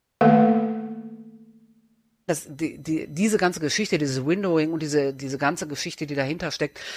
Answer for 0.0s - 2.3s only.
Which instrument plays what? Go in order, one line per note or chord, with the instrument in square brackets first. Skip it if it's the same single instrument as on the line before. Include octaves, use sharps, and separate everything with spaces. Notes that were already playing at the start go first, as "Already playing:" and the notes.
[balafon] D#3 A3 A#3 A4 B4 F#5